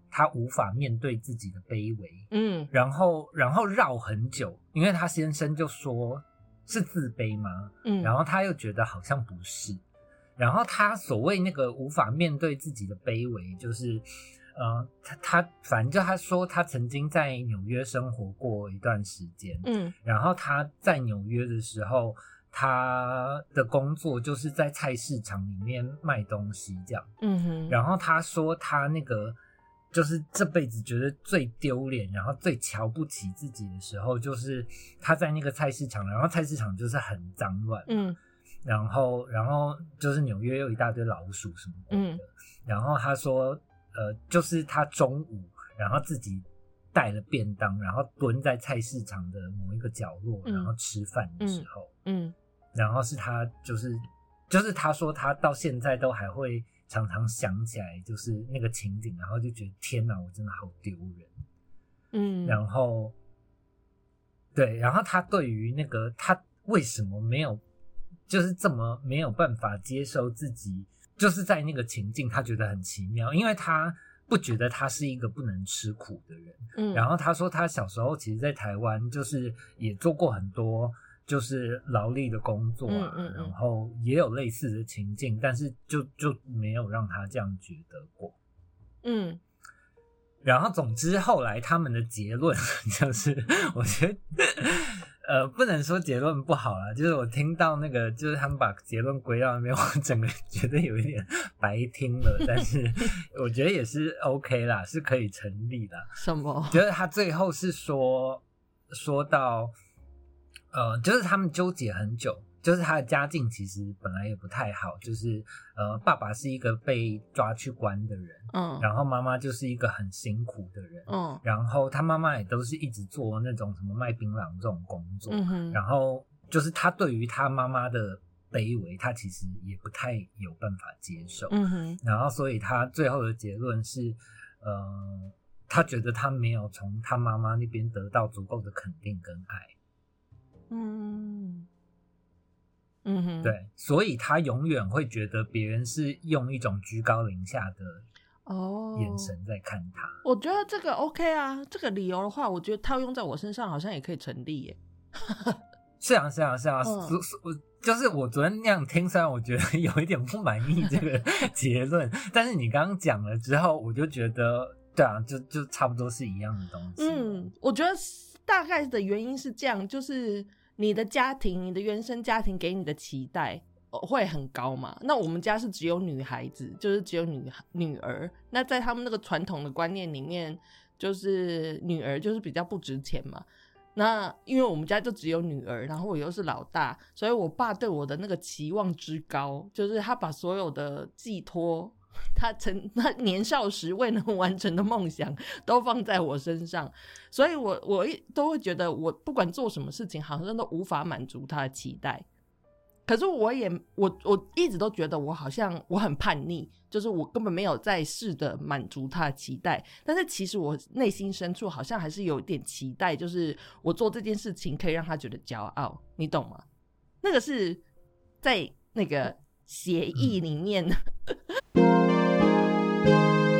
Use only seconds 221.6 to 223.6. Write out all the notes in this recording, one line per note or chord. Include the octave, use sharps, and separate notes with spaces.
F3 G#3 C4 F4 A#4 C5
D5
G#3 D#4 G#4 A#4
D#3 G#3 D#4 G#4 C5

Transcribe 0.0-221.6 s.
他无法面对自己的卑微，嗯，然后然后绕很久，因为他先生就说是自卑吗？嗯，然后他又觉得好像不是，然后他所谓那个无法面对自己的卑微，就是呃，他他反正就他说他曾经在纽约生活过一段时间，嗯，然后他在纽约的时候，他的工作就是在菜市场里面卖东西这样，嗯哼，然后他说他那个。就是这辈子觉得最丢脸，然后最瞧不起自己的时候，就是他在那个菜市场，然后菜市场就是很脏乱，嗯，然后然后就是纽约有一大堆老鼠什么的，然后他说，呃，就是他中午然后自己带了便当，然后蹲在菜市场的某一个角落，然后吃饭的时候，嗯，然后是他就是就是他说他到现在都还会。常常想起来就是那个情景，然后就觉得天哪，我真的好丢人。嗯，然后，对，然后他对于那个他为什么没有，就是这么没有办法接受自己，就是在那个情境，他觉得很奇妙，因为他不觉得他是一个不能吃苦的人。嗯，然后他说他小时候其实，在台湾就是也做过很多。就是劳力的工作啊，然后也有类似的情境，但是就就没有让他这样觉得过。嗯，然后总之后来他们的结论就是，我觉得，呃，不能说结论不好啦，就是我听到那个，就是他们把结论归到那边， 我整个觉得有一点白听了。但是 我觉得也是 OK 啦，是可以成立的。什么？觉得他最后是说说到，呃，就是他们纠结很久。就是他的家境其实本来也不太好，就是呃，爸爸是一个被抓去关的人，嗯，然后妈妈就是一个很辛苦的人，嗯，然后他妈妈也都是一直做那种什么卖槟榔这种工作，嗯哼，然后就是他对于他妈妈的卑微，他其实也不太有办法接受，嗯哼，然后所以他最后的结论是，呃，他觉得他没有从他妈妈那边得到足够的肯定跟爱，嗯。嗯哼，对，所以他永远会觉得别人是用一种居高临下的哦眼神在看他。我觉得这个 OK 啊，这个理由的话，我觉得套用在我身上好像也可以成立耶。是啊，是啊，是啊，我就是我昨天那样听，虽然我觉得 有一点不满意这个结论，但是你刚刚讲了之后，我就觉得对啊，就就差不多是一样的东西。嗯，我觉得大概的原因是这样，就是。你的家庭，你的原生家庭给你的期待会很高嘛？那我们家是只有女孩子，就是只有女女儿。那在他们那个传统的观念里面，就是女儿就是比较不值钱嘛。那因为我们家就只有女儿，然后我又是老大，所以我爸对我的那个期望之高，就是他把所有的寄托。他曾他年少时未能完成的梦想都放在我身上，所以我我一都会觉得我不管做什么事情，好像都无法满足他的期待。可是我也我我一直都觉得我好像我很叛逆，就是我根本没有在试着满足他的期待。但是其实我内心深处好像还是有一点期待，就是我做这件事情可以让他觉得骄傲，你懂吗？那个是在那个协议里面。